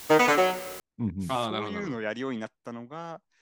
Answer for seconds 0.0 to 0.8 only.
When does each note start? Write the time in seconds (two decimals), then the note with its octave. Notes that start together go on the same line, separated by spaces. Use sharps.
0.10 D#3
0.19 B3
0.28 D3
0.37 F#3